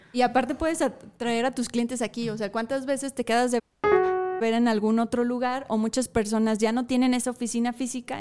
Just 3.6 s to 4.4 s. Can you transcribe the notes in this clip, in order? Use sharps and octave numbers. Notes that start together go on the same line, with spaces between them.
G#4
F#4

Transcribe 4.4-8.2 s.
ver en algún otro lugar o muchas personas ya no tienen esa oficina física?